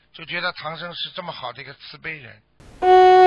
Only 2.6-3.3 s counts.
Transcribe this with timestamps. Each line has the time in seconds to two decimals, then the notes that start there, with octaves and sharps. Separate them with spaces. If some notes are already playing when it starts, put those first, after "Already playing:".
2.85 F#4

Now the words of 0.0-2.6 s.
就觉得唐僧是这么好的一个慈悲人。